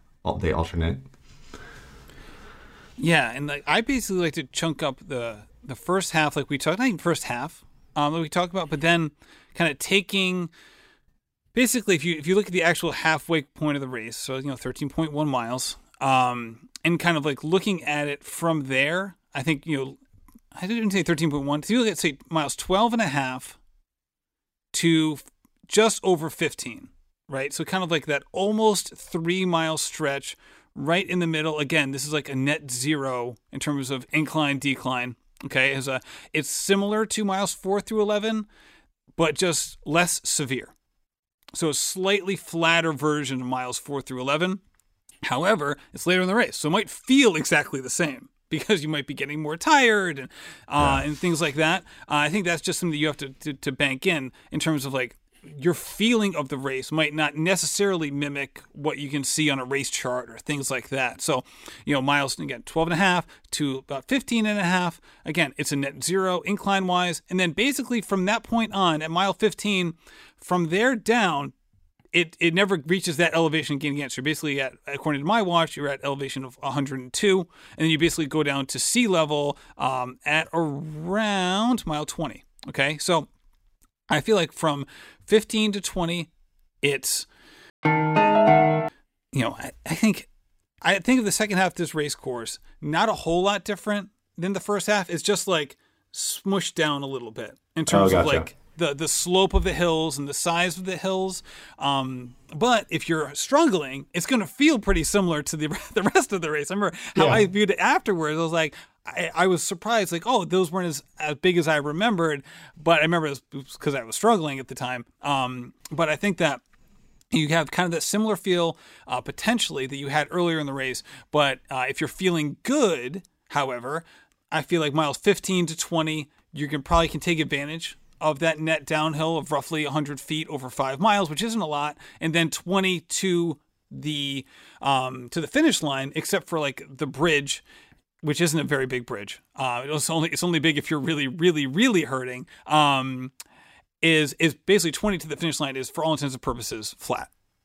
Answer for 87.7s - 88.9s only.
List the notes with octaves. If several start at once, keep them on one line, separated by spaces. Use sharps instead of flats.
D#3 A5
G#3 D#4 A5
E5
D#3 F#5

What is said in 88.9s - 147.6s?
you know, I, I think I think of the second half of this race course, not a whole lot different than the first half. It's just like smushed down a little bit in terms oh, gotcha. of like the the slope of the hills and the size of the hills. Um, but if you're struggling, it's going to feel pretty similar to the the rest of the race. I remember how yeah. I viewed it afterwards. I was like, I, I, was surprised, like, oh, those weren't as, as big as I remembered. But I remember it because I was struggling at the time. Um, but I think that you have kind of that similar feel uh, potentially that you had earlier in the race. But uh, if you're feeling good, however, I feel like miles 15 to 20, you can probably can take advantage of that net downhill of roughly 100 feet over five miles, which isn't a lot, and then 20 to the um, to the finish line, except for like the bridge, which isn't a very big bridge. Uh, it's only it's only big if you're really really really hurting. Um, is is basically 20 to the finish line is for all intents and purposes flat.